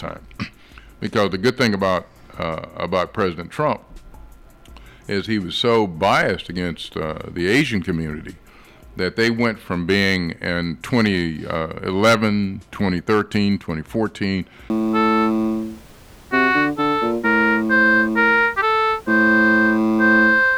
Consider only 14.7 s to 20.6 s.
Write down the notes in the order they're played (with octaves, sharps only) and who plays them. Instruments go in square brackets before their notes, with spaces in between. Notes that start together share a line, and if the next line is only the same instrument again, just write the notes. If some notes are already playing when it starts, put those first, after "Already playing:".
Already playing: [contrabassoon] A2
[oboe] A4
[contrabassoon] C3 [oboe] F#4
[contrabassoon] D3
[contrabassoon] D3 [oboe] A4
[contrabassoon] A#2
[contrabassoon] A2 [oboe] A#4
[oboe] C5
A#4
G4
A4
[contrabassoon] A2 [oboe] C5
[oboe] C5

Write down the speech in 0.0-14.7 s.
time, because the good thing about uh, about President Trump is he was so biased against uh, the Asian community that they went from being in 2011, 2013, 2014,